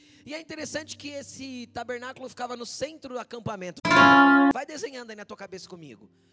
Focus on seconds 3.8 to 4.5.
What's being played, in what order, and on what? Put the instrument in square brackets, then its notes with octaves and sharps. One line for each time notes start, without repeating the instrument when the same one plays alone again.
[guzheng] E4
F4
C#4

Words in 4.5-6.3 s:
Vai desenhando aí na tua cabeça comigo